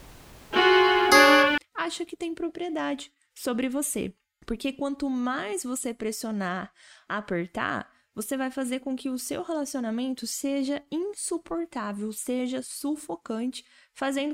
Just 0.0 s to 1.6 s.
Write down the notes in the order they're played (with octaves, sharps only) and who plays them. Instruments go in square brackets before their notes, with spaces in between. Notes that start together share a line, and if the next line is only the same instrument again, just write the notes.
[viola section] F4 F#4 [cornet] G#4
[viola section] D4 [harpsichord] G#4 [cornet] C#5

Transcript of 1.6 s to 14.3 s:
acha que tem propriedade sobre você. Porque quanto mais você pressionar, apertar, você vai fazer com que o seu relacionamento seja insuportável, seja sufocante, fazendo